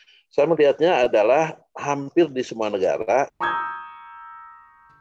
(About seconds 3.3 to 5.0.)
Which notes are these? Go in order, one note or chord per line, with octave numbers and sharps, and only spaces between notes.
A#5 C#6 D#6 E6 G6 G#6